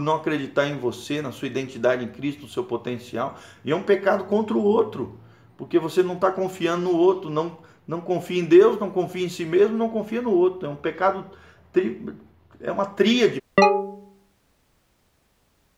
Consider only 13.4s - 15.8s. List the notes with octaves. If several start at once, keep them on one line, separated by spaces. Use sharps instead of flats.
G3 G#4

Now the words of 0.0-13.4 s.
não acreditar em você, na sua identidade em Cristo, no seu potencial. E é um pecado contra o outro, porque você não está confiando no outro, não, não confia em Deus, não confia em si mesmo, não confia no outro. É um pecado, é uma tríade